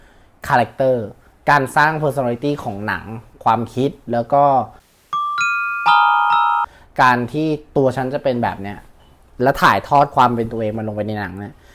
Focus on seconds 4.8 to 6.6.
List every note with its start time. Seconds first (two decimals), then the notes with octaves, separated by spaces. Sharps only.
5.13 D6
5.38 F6 D#7
5.86 G#5 A#5 B5 D#6 F6 G7
6.30 A#5 E6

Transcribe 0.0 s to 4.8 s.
คาแรคเตอร์ การสร้าง personality ของหนัง ความคิดแล้วก็